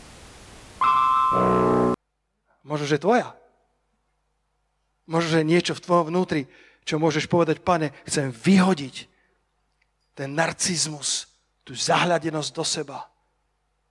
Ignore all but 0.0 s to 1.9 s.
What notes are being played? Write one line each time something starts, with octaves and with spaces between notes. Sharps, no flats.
C6 D6 E6
B1 F#2